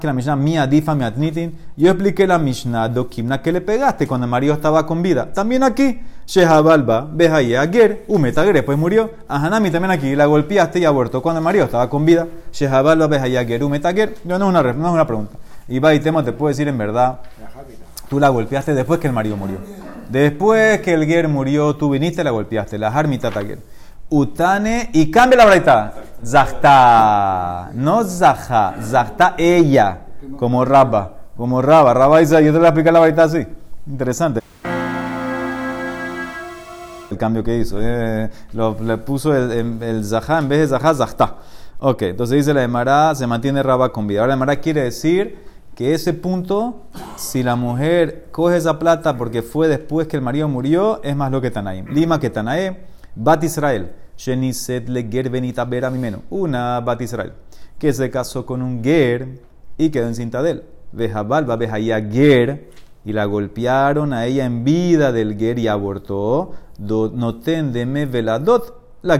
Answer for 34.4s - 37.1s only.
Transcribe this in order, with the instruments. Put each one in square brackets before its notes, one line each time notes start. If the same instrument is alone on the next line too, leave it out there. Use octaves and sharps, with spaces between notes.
[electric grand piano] A#1 F3 [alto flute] C4 [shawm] E4 [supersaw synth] F4 E5 C#6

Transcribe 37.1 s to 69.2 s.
el cambio que hizo. eh. Lo- le puso el, el, el Zaha en vez de Zaha, Zahta. Ok, entonces dice la Emara, se mantiene Rabba con vida. Ahora la Emara quiere decir que ese punto, si la mujer coge esa plata porque fue después que el marido murió, es más lo que Tanaim. Lima que Tanae, Bat Israel. Una Bat Israel, que se casó con un ger y quedó encinta de él. Vejabalba, Vejaya ger, y la golpearon a ella en vida del ger y abortó. Noten deme veladot la